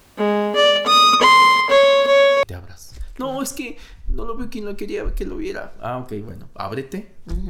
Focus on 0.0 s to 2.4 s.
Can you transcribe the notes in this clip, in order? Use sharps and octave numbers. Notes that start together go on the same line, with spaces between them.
G#3
D5
D#6
C6
C#5
C#5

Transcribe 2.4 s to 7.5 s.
te abras. No, es que no lo veo quien lo quería que lo viera. Ah, ok, bueno, ábrete.